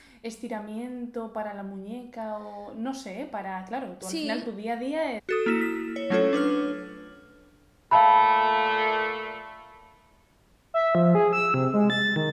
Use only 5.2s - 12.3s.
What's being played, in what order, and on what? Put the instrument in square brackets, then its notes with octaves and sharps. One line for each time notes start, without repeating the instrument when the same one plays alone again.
[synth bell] F#4 A4 D#6
A#3 E4 E7
B6
C#5
F#3 A3 C#4 F4 A4 C#5
D4 B4 C#5 F6
[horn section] A#2 A3 [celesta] F5 A5 B5
[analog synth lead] E5
F3
G#4
E6
C3
G#3
A6
D#3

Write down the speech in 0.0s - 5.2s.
estiramiento para la muñeca o no sé, para, claro, al final tu día a día